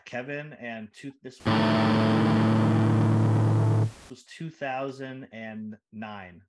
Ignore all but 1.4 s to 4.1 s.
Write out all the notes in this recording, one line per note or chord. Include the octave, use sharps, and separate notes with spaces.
A2 D3 D#3 A3